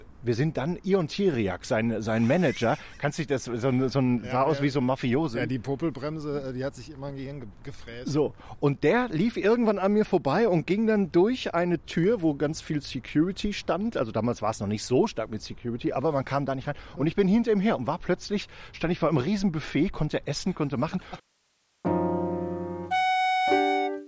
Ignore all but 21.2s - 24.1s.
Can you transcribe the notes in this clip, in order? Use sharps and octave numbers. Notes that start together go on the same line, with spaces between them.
F#2 F3 D#4
F#5
D4 G4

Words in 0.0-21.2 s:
wir sind dann Ion Tiriak, sein, sein Manager. Kannst dich das, so, so ein, sah Ja, aus wie so ein Mafiose. Ja, die Popelbremse, äh, die hat sich immer gegen ge- gefräst. So, und der lief irgendwann an mir vorbei und ging dann durch eine Tür, wo ganz viel Security stand. Also damals war es noch nicht so stark mit Security, aber man kam da nicht rein. Und ich bin hinter ihm her und war plötzlich, stand ich vor einem riesen Buffet, konnte essen, konnte machen.